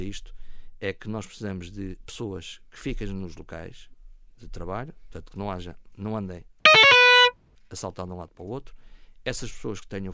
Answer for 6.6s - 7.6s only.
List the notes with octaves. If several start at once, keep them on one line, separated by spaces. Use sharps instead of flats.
D#5
A4
C#5
B4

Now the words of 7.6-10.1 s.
a saltar de um lado para o outro, essas pessoas que tenham